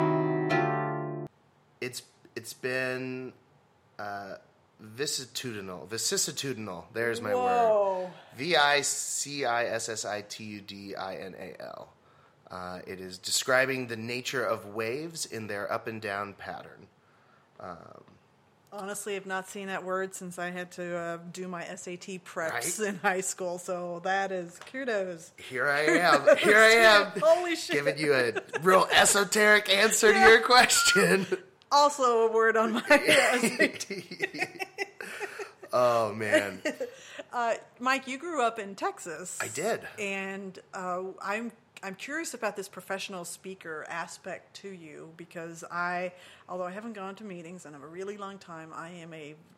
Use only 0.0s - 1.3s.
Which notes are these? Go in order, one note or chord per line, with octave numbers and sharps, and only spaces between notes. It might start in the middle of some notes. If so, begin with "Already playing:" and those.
Already playing: C3 D#3 F#3 E4 F#4
D3 F#3 A3 F4 G4